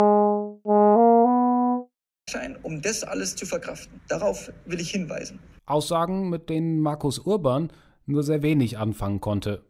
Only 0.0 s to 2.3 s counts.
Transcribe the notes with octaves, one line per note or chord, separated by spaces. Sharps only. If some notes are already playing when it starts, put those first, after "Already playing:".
Already playing: G#3
G#3
A#3
B3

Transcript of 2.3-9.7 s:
sein, um das alles zu verkraften. Darauf will ich hinweisen. Aussagen, mit denen Markus Urban nur sehr wenig anfangen konnte.